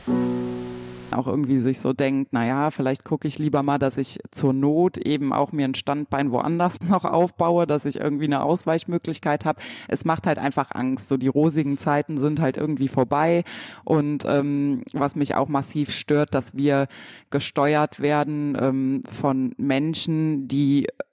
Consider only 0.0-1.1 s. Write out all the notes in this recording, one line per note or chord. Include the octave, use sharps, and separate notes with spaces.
B2 F#3 B3